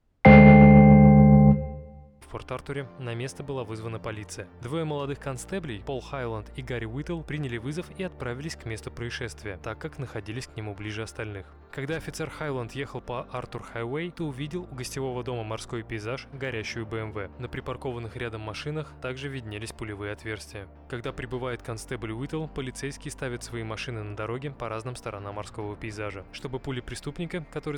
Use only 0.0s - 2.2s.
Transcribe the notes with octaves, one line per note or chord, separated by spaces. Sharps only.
D2 D3 G#3 C5 G5 C7